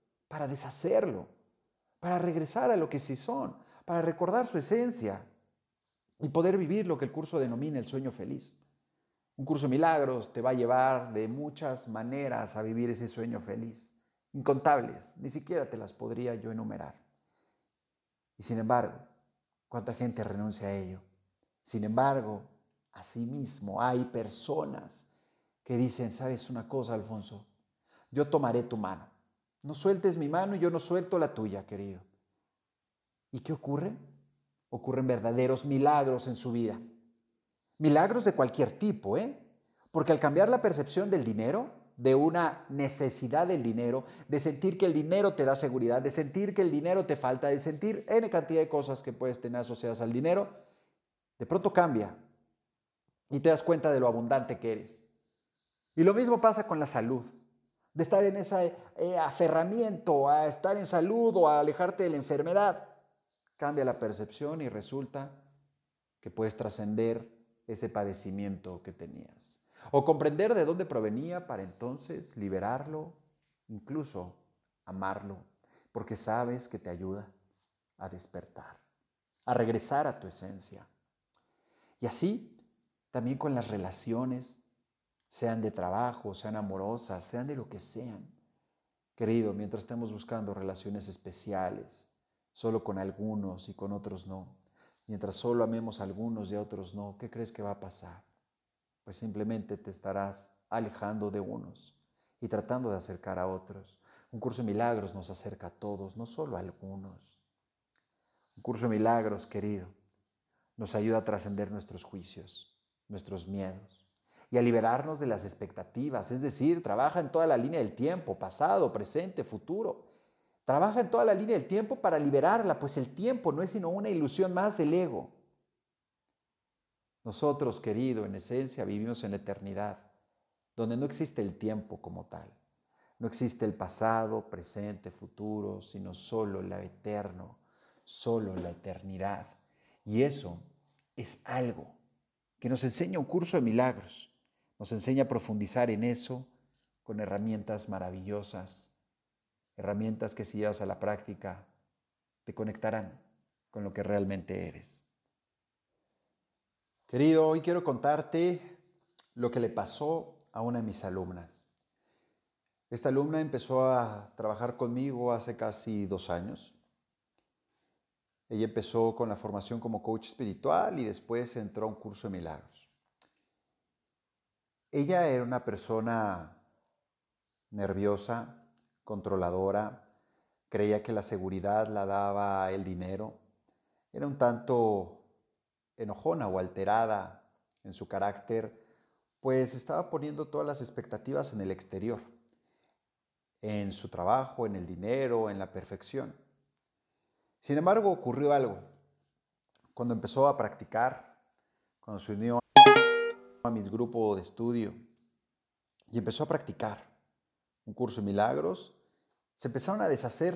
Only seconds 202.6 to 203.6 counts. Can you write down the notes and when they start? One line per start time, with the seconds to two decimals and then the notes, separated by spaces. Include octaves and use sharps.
202.76 G#5
202.86 G#4
202.96 A#4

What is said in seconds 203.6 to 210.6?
a mis grupos de estudio y empezó a practicar un curso de milagros, se empezaron a deshacer